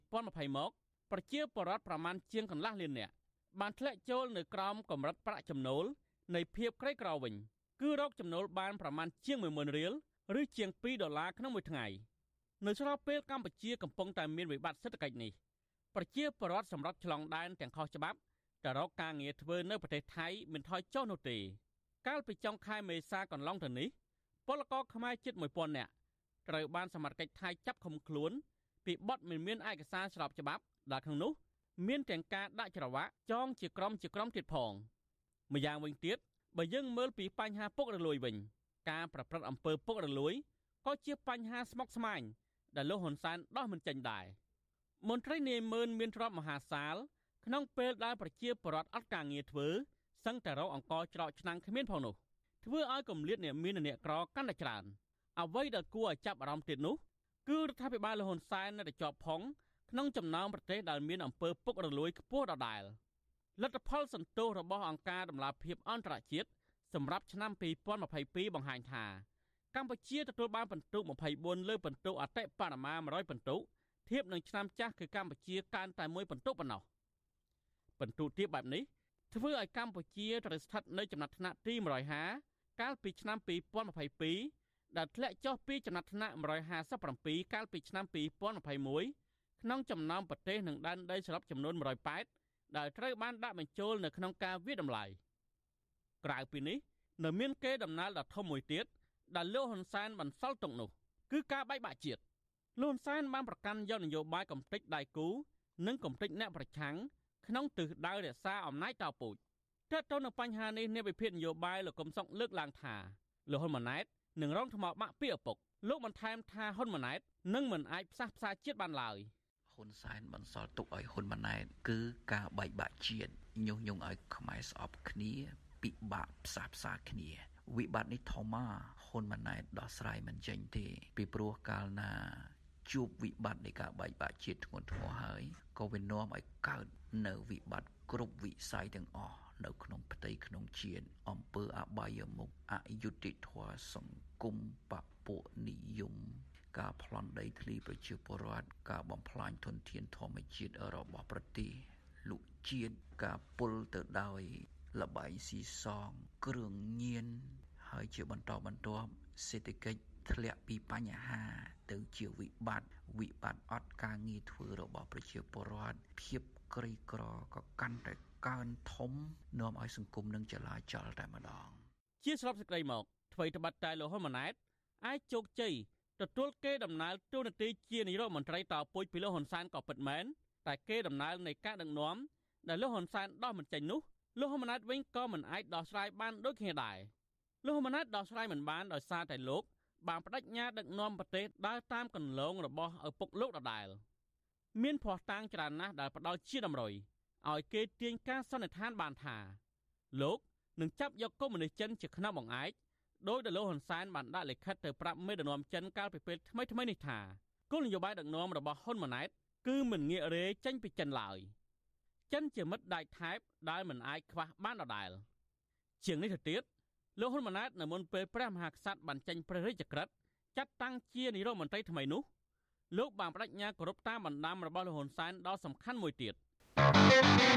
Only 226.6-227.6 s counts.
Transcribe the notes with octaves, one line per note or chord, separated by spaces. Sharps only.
C#2
G2 D3
C4
G2 D3
B3 C4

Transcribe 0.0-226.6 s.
2020មក ប្រជាពលរដ្ឋប្រមាណជាងកន្លះលាននាក់បានធ្លាក់ចូលនៅក្រោមកម្រិតប្រាក់ចំណូលនៃភាពក្រីក្រវិញ គឺរកចំណូលបានប្រមាណជាង10000រៀល ឬជាង2ដុល្លារក្នុងមួយថ្ងៃ នៅស្របពេលកម្ពុជាកំពុងតែមានវិបត្តិសេដ្ឋកិច្ចនេះប្រជាពលរដ្ឋសម្រាប់ឆ្លងដែនទាំងខុសច្បាប់ទៅរកការងារធ្វើនៅប្រទេសថៃមិនថយចុះនោះទេកាលពីចុងខែមេសាកន្លងទៅនេះ ពលករខ្មែរជិត1000នាក់ ត្រូវបានសមត្ថកិច្ចថៃចាប់ឃុំខ្លួនពីបទមិនមានឯកសារស្របច្បាប់ដែលក្នុងនោះមានទាំងការដាក់ច្រវាក់ចងជាក្រុមជាក្រុមទៀតផងម្យ៉ាងវិញទៀតបើយើងមើលពីបញ្ហាពុករលួយវិញការប្រព្រឹត្តអំពើពុករលួយក៏ជាបញ្ហាស្មុគស្មាញដែលលោកហ៊ុនសែនដោះមិនចេញដែរមន្ត្រីនាយម៉ឺនមានទ្រព្យមហាសាលក្នុងពេលដែលប្រជាពលរដ្ឋអត់ការងារធ្វើសឹងតែរកអង្គច្រកឆ្នាំងគ្មានផងនោះធ្វើឲ្យគម្លាតអ្នកមានអ្នកក្រកាន់តែច្រើនអ្វីដែលគួរឲ្យចាប់អារម្មណ៍ទៀតនោះគឺរដ្ឋាភិបាលលហ៊ុនសែននៅតែជាប់ផងក្នុងចំណោមប្រទេសដែលមានអំពើពុករលួយខ្ពស់ដដែលលទ្ធផលសន្ទុះរបស់អង្គការដំឡាភិបអន្តរជាតិសម្រាប់ឆ្នាំ 2022បង្ហាញថា កម្ពុជាទទួលបានពិន្ទុ 24លើពិន្ទុអតិបរមា100ពិន្ទុ ធៀបនឹងឆ្នាំចាស់គឺកម្ពុជាកើនតែមួយពិន្ទុប៉ុណ្ណោះពិន្ទុទាបបែបនេះធ្វើឲ្យកម្ពុជាត្រូវស្ថិតនៅចំណាត់ថ្នាក់ទី 150កាលពីឆ្នាំ 2022ដែលធ្លាក់ចុះពីចំណាត់ថ្នាក់ 157កាលពីឆ្នាំ 2021ក្នុងចំណោមប្រទេសនិងដែនដីសរុបចំនួន 108ដែលត្រូវបានដាក់បញ្ចូលនៅក្នុងការវិតម្លៃ ក្រៅពីនេះនៅមានគេដំណើរដ៏ធំមួយទៀតដែលលោកហ៊ុនសែនបន្សល់ទុកនោះគឺការបែកបាក់ជាតិលោកហ៊ុនសែនបានប្រកាន់យកនយោបាយកំទេចដៃគូនិងកំទេចអ្នកប្រឆាំងក្នុងទិសដៅរក្សាអំណាចតពូជតើតើនៅបញ្ហានេះអ្នកវិភាគនយោបាយលោកកឹមសុខលើកឡើងថាលោកហ៊ុនម៉ាណែតនឹងរងថ្មបាក់ពីឪពុកលោកបន្ថែមថាហ៊ុនម៉ាណែតនឹងមិនអាចផ្សះផ្សាជាតិបានឡើយហ៊ុនសែនបន្សល់ទុកឲ្យហ៊ុនម៉ាណែតគឺការបែកបាក់ជាតិញុះញង់ឲ្យខ្មែរស្អប់គ្នាពិបាកផ្សះផ្សាគ្នាវិបត្តិនេះធំមកហ៊ុនម៉ាណែតដោះស្រាយមិនចេញទេពីព្រោះកាលណាជួបវិបត្តិនៃការបែកបាក់ជាតិធ្ងន់ធ្ងរហើយក៏វានាំឲ្យកើតនៅវិបត្តិគ្រប់វិស័យទាំងអស់នៅក្នុងផ្ទៃក្នុងជាតិអំពើអបាយមុខអយុត្តិធម៌សង្គមបពុនិយមការប្លន់ដីធ្លីប្រជាពលរដ្ឋការបំផ្លាញធនធានធម្មជាតិរបស់ប្រទេសលុជាតិការពុលទៅដោយលបាយស៊ីសងគ្រឿងញៀនហើយជាបន្តបន្ទាប់សេដ្ឋកិច្ចធ្លាក់ពីបញ្ហា ទៅជាវិបត្តិវិបត្តិអត់ការងារធ្វើរបស់ប្រជាពលរដ្ឋភាពក្រីក្រក៏កាន់តែកើនធំនាំឲ្យសង្គមនឹងចលាចលតែម្ដងជាស្របសេចក្តីមកអ្វីត្បិតតែលោកហ៊ុនម៉ាណែតអាចជោគជ័យទទួលគេដំណើរទូនាទីជានាយករដ្ឋមន្ត្រីតពុជពីលោកហ៊ុនសែនក៏ពិតមែនតែគេដំណើរនៃការដឹកនាំដែលលោកហ៊ុនសែនដោះមិនចេញនោះលោកហ៊ុនម៉ាណែតវិញក៏មិនអាចដោះស្រាយបានដូចគ្នាដែរលោកហ៊ុនម៉ាណែតដោះស្រាយមិនបានដោយសារតែលោកបានបដិញ្ញាដឹកនាំប្រទេសដើរតាមគន្លងរបស់ឪពុកលោកដដែលមានភ័ស្តុតាងច្រើនណាស់ដែលផ្ដល់ជាតម្រុយឲ្យគេទាញការសន្និដ្ឋានបានថាលោកនឹងចាប់យកកុម្មុយនីសចិនជាខ្នងបង្អែកដោយដែលលោកហ៊ុនសែនបានដាក់លិខិតទៅប្រាប់មេដឹកនាំចិនកាលពីពេលថ្មីៗនេះថាគោលនយោបាយដឹកនាំរបស់ហ៊ុនម៉ាណែតគឺមិនងាករេចេញពីចិនឡើយចិនជាមិត្តដៃថែបដែលមិនអាចខ្វះបានដដែលជាងនេះទៅទៀតលោកហ៊ុនម៉ាណែតនៅមុនពេលព្រះមហាក្សត្របានចេញព្រះរាជក្រឹត្យចាត់តាំងជានាយរដ្ឋមន្ត្រីថ្មីនោះលោកបានបដិញ្ញាគោរពតាមបណ្ដាំរបស់លោកហ៊ុនសែនដ៏សំខាន់មួយទៀត